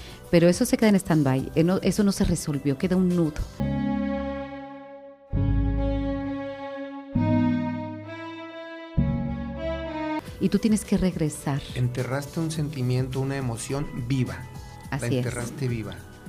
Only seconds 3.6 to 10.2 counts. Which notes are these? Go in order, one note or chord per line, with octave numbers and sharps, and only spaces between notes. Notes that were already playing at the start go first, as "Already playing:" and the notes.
Already playing: C#2 C#3 G#3 B3 C#4
G#1 F#2 C#3 C#4
C#4
C#4
G#2 E3 B3 D#4
E4
E4
C#2 C#3 F#3 A#3 C#4
C#4
E4
D#4